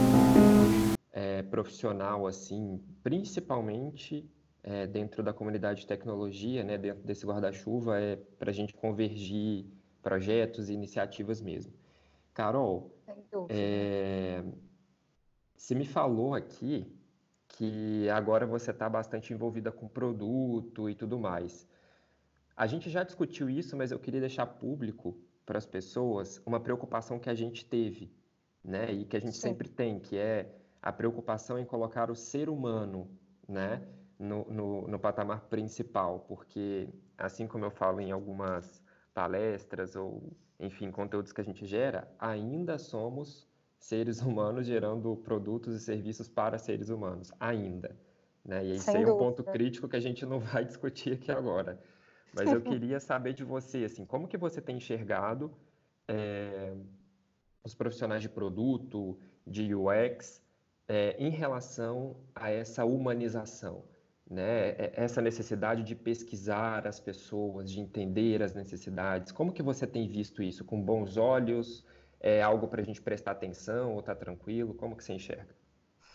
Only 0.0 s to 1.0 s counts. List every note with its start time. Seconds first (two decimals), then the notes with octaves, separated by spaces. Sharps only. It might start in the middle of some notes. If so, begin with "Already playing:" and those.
Already playing: B2 G#3 C4
0.13 C2
0.36 G#3
0.59 A2